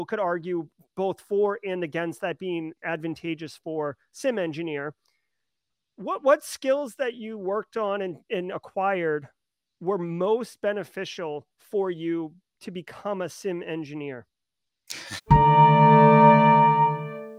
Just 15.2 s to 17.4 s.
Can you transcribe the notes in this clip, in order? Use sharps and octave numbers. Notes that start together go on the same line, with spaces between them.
D3 D#3 A3 D5 A#5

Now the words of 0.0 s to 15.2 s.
could argue both for and against that being advantageous for SIEM engineer what what skills that you worked on and, and acquired were most beneficial for you to become a SIEM engineer?